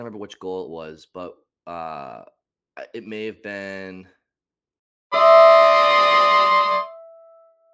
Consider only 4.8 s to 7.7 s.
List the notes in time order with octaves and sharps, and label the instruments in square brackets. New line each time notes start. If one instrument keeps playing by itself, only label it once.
[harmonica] D5 C6 D#6 [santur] E5